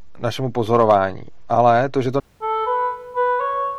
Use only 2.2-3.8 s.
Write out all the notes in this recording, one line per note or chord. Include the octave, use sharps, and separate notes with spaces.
A4
B4
B4
C#5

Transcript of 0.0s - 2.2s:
našemu pozorování. Ale to, že to